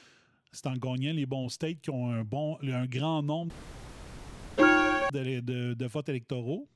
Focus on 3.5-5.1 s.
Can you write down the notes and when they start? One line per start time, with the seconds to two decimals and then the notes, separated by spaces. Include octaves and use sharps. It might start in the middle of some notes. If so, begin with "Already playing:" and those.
4.59 D#4 F4 C#5 G5 F6